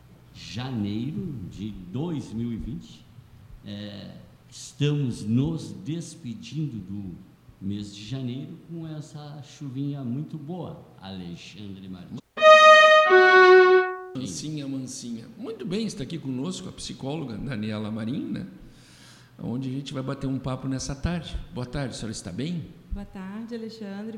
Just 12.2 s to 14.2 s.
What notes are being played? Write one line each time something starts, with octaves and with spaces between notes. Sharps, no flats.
D#5
F#4